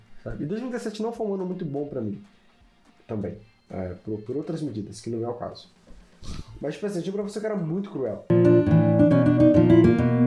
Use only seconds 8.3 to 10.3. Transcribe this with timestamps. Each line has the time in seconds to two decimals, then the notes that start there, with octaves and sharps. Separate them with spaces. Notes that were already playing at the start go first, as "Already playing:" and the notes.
Already playing: A#2 F3
8.45 D4
8.66 A2 E3
8.99 D4
9.11 B2 C#4
9.26 D4
9.40 D#4
9.54 A#2 F3 D#4
9.70 E4
9.84 A#3
9.98 B2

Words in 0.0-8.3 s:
sabe? E 2017 não foi um ano muito bom pra mim, também, é, por, por outras medidas, que não é o caso. Mas, tipo assim, tinha um professor que era muito cruel.